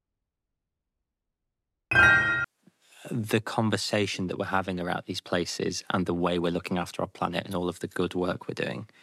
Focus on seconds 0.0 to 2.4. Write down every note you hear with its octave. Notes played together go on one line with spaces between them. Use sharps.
F6 G6 A#6 D#7